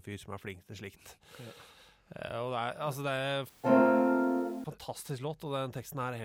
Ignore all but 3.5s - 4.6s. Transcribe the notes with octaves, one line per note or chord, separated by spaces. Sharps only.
A3 A#3 C4 F4 A4 F5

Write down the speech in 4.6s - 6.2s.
fantastisk låt, og den teksten her er